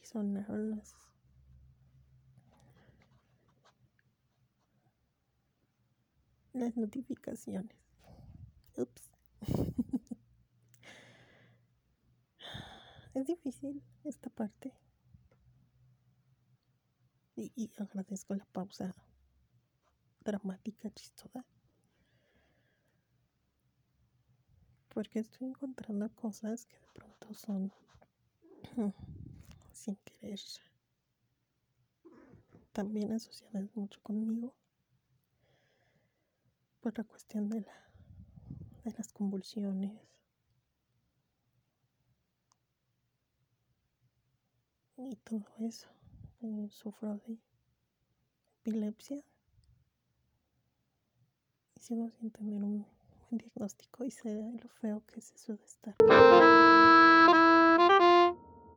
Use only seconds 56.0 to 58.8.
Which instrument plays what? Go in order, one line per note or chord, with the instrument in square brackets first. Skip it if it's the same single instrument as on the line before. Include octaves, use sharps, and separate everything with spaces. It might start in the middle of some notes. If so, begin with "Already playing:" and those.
Already playing: [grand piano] A4 A#4
[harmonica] E3 G3 C4
[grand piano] A#4
[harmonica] F4
E4
F4
E4
F4
G4
F4